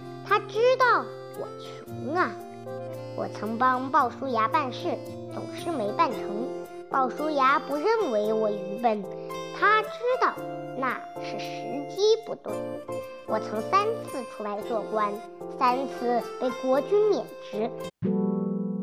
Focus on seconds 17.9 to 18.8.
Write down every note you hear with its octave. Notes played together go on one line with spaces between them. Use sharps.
F3 G3 A#3 F#4 A4 B4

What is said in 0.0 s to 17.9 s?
他知道我穷啊。我曾帮鲍叔牙办事，总是没办成。鲍叔牙不认为我愚笨，他知道那是时机不对。我曾三次出来做官，三次被国君免职。